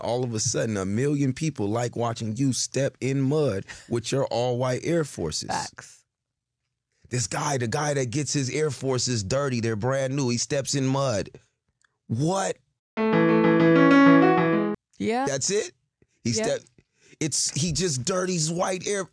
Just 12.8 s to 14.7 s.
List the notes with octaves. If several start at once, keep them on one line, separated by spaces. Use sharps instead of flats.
A3
E3
A3
E3
E3
C#4
C#4
E3
F#4
E3
G#3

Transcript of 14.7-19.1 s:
Yeah. That's it? He Yeah. step it's he just dirties white air.